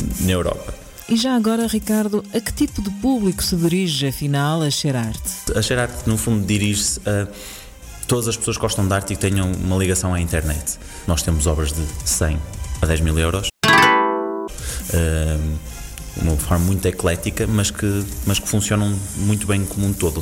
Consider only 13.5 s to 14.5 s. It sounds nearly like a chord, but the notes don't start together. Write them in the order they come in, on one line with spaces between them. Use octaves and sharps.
A3 E4 G4 A4 B4